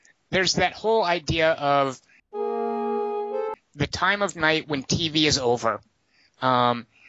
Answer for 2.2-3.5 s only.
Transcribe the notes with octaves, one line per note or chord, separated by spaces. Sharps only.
A#3 G#4
A4 C5